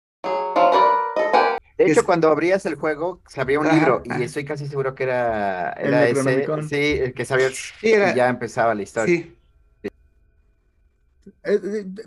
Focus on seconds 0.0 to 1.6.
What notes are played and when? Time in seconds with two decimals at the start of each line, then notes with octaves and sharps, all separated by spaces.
0.24 F#3 G#4
0.56 F3 F#3 F4
0.72 A#4 B4 C#5 D5
1.16 A4 D#5
1.33 A#3 G4 A#4 F#5 G#5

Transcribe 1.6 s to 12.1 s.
De hecho, cuando abrías el juego, se abría un libro y estoy casi seguro que era, era el ese, sí, el que sabía y ya empezaba la historia. Sí. Eh, eh,